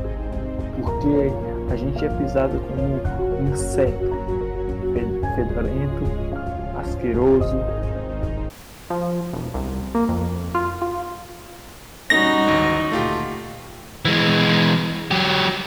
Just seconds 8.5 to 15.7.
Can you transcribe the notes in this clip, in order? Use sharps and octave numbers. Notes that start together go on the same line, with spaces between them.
F3
E1
C2
A#3
F2
F4
F4
G3 C#4 D#4 F#4 A#6
A1 D2 G#2 D#3
D2 A#2 A3 F4 G4
E3 G#3
F#3 G4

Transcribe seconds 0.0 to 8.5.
porque a gente é pisado como um inseto fedorento, asqueroso,